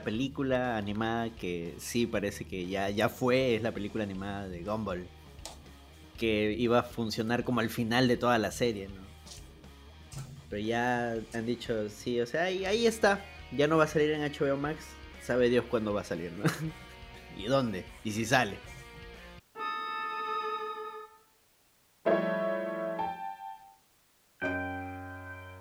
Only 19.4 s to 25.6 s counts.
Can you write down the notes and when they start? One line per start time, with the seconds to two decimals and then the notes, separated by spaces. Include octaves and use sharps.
19.57 A4 D#6
22.05 F3 G3 A3 E4 C#5 D#5
22.99 G5 A5
24.42 F#2 D#5 G5 D7